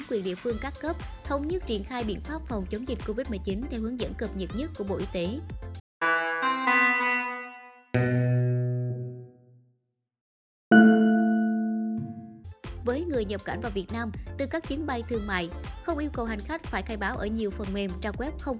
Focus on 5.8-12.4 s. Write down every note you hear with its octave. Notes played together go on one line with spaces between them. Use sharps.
E3
C4
B3
B3
B2
A3 E4 F5 F#6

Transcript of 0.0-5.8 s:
quyền địa phương các cấp thống nhất triển khai biện pháp phòng chống dịch Covid-19 theo hướng dẫn cập nhật nhất của Bộ Y tế